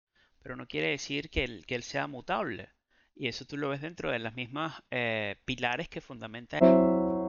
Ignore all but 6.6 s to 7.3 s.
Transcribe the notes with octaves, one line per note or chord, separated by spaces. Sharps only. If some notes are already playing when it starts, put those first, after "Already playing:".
Already playing: F#3 C4 E4 C5 E5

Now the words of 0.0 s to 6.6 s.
pero no quiere decir que que él sea mutable. Y eso tú lo ves dentro de las mismas eh, pilares que fundamentan